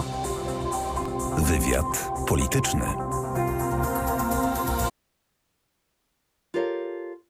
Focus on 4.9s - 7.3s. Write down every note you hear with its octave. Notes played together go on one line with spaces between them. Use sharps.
F4 G4 A4 A#4 C#5 F5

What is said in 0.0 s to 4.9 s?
Wywiad polityczny.